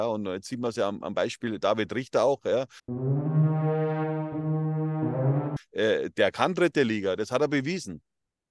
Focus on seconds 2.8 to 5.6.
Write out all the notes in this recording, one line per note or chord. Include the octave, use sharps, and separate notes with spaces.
B2
C3
C#3
D3
D#3
D3
D#3
B2
C3
C#3
D3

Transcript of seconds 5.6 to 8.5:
Äh, der kann dritte Liga, das hat er bewiesen.